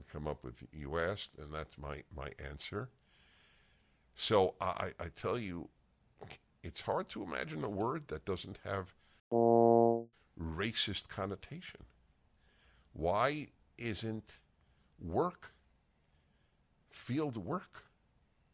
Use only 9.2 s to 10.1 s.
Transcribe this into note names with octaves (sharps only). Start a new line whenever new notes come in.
A#2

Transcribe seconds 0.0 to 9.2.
come up with. You asked, and that's my, my answer. So I, I tell you, it's hard to imagine a word that doesn't have